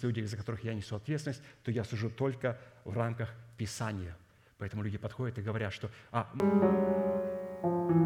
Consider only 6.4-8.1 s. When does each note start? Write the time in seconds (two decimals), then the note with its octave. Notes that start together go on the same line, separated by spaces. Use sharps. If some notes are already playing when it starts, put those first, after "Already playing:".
Already playing: G3 G#3
6.62 F#3
7.64 F3
7.89 E3